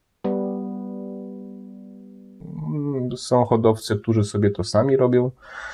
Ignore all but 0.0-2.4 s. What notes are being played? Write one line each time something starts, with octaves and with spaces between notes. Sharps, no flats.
G3 B3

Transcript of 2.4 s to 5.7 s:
Mm, są hodowcy, którzy sobie to sami robią.